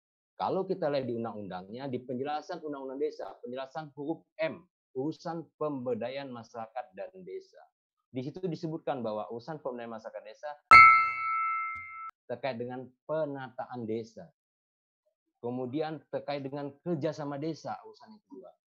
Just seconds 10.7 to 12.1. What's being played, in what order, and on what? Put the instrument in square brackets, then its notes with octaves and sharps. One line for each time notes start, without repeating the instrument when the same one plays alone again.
[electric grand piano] E6 C7 C#7